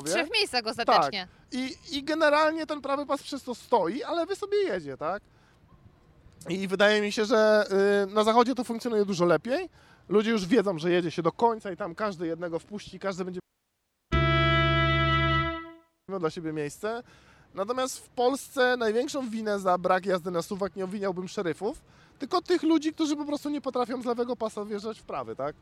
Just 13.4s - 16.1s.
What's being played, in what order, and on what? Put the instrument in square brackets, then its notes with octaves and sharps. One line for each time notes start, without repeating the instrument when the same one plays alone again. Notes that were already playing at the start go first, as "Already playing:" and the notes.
[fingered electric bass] C#2 [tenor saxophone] E4